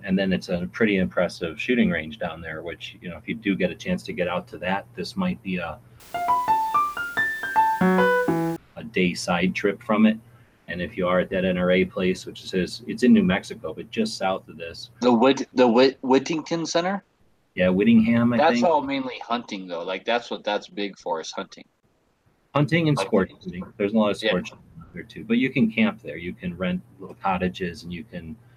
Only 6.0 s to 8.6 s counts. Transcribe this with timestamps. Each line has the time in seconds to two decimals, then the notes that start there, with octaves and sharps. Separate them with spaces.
6.14 F5
6.28 B5
6.48 A5
6.74 D6
6.97 F6
7.17 A6
7.43 G6
7.56 A5
7.81 F#3
7.98 B4
8.28 E3